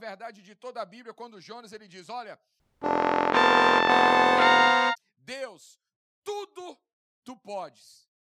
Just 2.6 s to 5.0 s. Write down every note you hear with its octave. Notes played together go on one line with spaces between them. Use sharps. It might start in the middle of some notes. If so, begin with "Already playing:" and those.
F1 D4
B3 A#4 C5 A5
B3 C5 F#5
F5 A#5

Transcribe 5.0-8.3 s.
Deus, tudo tu podes.